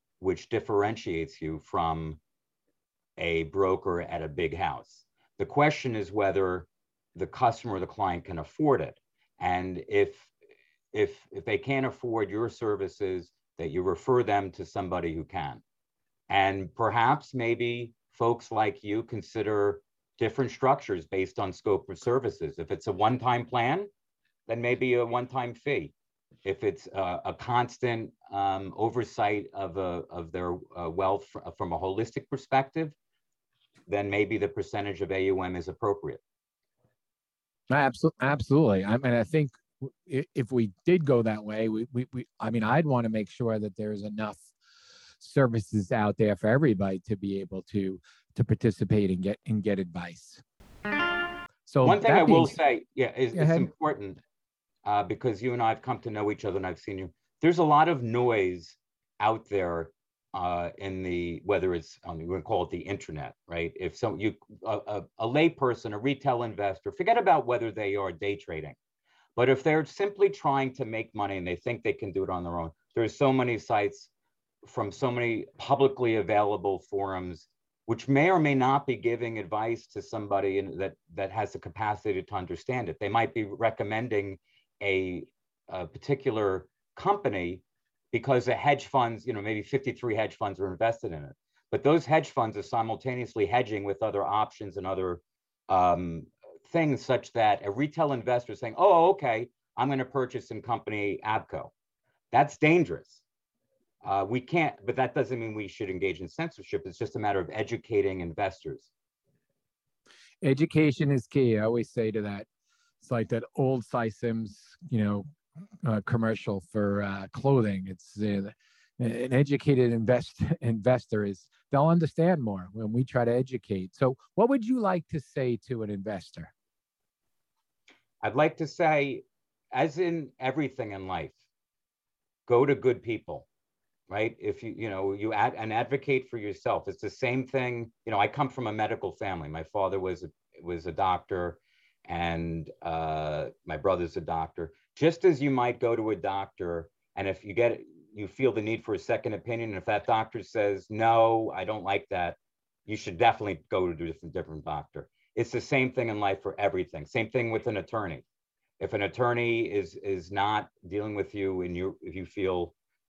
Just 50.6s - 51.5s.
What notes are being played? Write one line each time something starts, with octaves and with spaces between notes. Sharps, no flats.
G#3
D4
F4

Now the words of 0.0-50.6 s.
which differentiates you from a broker at a big house. The question is whether the customer or the client can afford it. And if if if they can't afford your services, that you refer them to somebody who can. And perhaps maybe folks like you consider different structures based on scope of services. If it's a one-time plan, then maybe a one-time fee. If it's a, a constant um, oversight of, a, of their uh, wealth from a holistic perspective, then maybe the percentage of AUM is appropriate. Absolutely, absolutely. I mean, I think if we did go that way, we, we, we I mean, I'd want to make sure that there's enough services out there for everybody to be able to to participate and get and get advice.